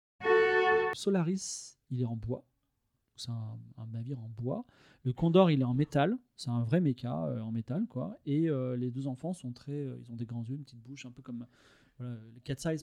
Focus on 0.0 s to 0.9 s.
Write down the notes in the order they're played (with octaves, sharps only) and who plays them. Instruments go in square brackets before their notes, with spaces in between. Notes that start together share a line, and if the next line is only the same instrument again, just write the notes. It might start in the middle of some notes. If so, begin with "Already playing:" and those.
[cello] F#4 A4